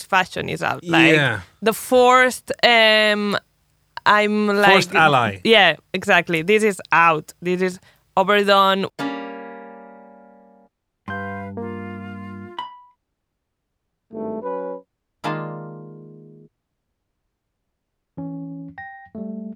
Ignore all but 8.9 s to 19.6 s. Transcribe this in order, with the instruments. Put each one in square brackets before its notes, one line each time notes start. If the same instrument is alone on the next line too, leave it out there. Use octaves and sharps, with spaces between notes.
[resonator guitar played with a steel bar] G3 A#3 C#4
[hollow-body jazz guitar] G2 [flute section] B4 F5 [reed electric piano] C6 G6
[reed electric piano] A#3 [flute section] F4
[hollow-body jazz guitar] B5
[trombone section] G#1 G2 A3
F#3 C#4 B4
[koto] D#3 G#3 A#3 F4 D5 A5
[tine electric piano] E3 C#4
G5 A#6
G3 A3